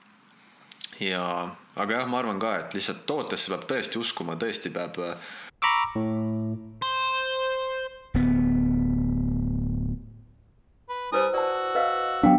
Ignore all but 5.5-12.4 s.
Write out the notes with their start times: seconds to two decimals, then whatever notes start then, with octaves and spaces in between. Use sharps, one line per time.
5.62 A#5 B5 C#6 D6 E6
5.96 A2
6.82 C5
8.14 D1 B3
10.89 B4
11.12 G3 E4 B4 C5 G#5 D#6
11.34 F#4 D5 A5 E6
11.75 B4 D#5 F5
12.23 F#3 B3 D4 F5 G5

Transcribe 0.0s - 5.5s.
ja, aga jah, ma arvan ka, et lihtsalt tootesse peab tõesti uskuma, tõesti peab äh,